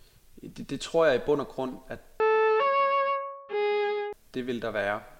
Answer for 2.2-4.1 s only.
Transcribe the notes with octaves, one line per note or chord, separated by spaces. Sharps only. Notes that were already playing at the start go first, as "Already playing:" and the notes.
Already playing: A4
C#5
G#4